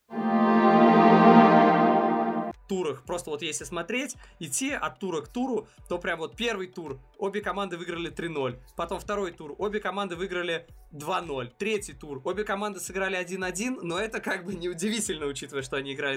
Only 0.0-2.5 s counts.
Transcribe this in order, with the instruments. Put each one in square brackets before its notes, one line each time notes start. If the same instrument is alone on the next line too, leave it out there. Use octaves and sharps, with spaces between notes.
[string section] F3 A3 A#3 D#4 F4 G4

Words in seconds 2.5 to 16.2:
турах. Просто вот если смотреть, идти от тура к туру, то прям вот первый тур обе команды выиграли 3-0. Потом второй тур, обе команды выиграли 2-0. Третий тур, обе команды сыграли 1-1, но это как бы неудивительно, учитывая, что они играли